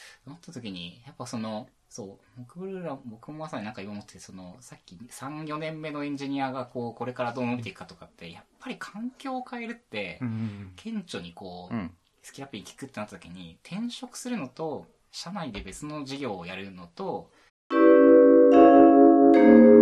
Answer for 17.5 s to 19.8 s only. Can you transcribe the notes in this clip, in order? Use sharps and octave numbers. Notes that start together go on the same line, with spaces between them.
C#4 E4 G4 B4 D5
C#4 E4 G#4 C#5 F5
A#3 D#4 G#4 C5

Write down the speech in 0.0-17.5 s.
なった時に、やっぱその、そう、僕ら、僕もまさになんか今思って、その、さっき3、4年目のエンジニアがこう、これからどう伸びていくかとかって、やっぱり環境を変えるって、顕著にこう、スキルアップに聞くってなった時に、転職するのと、社内で別の事業をやるのと、